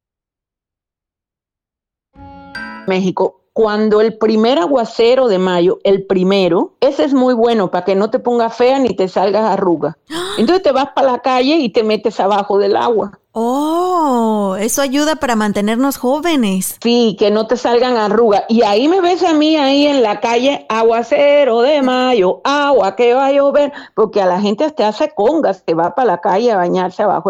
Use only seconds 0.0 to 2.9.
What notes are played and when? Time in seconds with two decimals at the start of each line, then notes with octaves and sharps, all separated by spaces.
2.15 B1 F2 C#4
2.55 A3 D4 E4 A#4 B4 G6